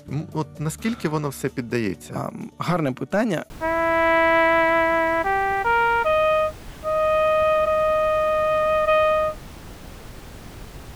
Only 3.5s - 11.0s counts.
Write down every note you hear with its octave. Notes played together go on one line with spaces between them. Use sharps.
E4
G4
A#4
D#5
D#5
D#5
D#5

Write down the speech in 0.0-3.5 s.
От наскільки воно все піддається? Гарне питання.